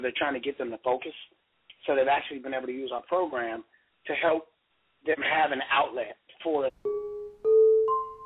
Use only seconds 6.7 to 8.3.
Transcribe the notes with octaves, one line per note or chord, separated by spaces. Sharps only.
G#4
A4
C6